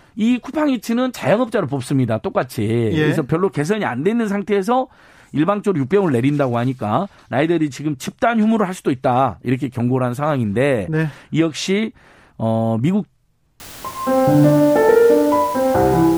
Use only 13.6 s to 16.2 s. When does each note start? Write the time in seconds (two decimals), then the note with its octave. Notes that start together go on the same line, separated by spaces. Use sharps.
13.85 C6
14.07 C4
14.27 D3
14.44 D4
14.76 A4
14.89 A#4
15.10 D4
15.32 B5
15.55 C4
15.74 C2
15.93 E3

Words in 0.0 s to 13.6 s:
이 쿠팡이츠는 자영업자로 뽑습니다. 똑같이. 예. 그래서 별로 개선이 안 되는 상태에서 일방적으로 600원을 내린다고 하니까 라이더들이 지금 집단 휴무를 할 수도 있다 이렇게 경고를 한 상황인데 네. 이 역시 어 미국